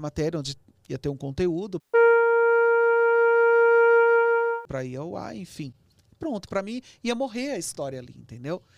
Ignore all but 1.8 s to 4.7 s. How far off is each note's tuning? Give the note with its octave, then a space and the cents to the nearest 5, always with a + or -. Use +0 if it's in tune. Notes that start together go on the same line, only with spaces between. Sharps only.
A#4 +0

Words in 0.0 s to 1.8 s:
matéria onde ia ter um conteúdo